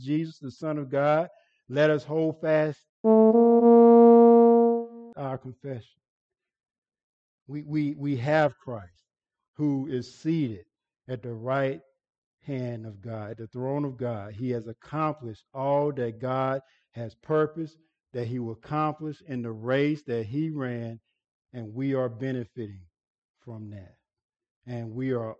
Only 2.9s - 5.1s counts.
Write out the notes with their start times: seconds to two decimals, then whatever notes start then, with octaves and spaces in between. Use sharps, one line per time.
3.05 A3
3.33 A#3
3.62 A#3